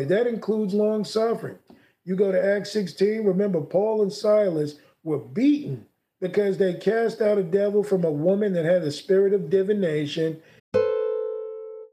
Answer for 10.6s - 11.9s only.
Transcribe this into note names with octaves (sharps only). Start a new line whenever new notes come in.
A4 B4 C5